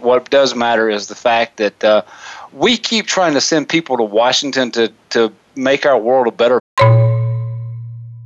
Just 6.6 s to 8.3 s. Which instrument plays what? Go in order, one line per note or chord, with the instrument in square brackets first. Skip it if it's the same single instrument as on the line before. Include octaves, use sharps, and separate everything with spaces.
[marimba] A#2 C#5 C6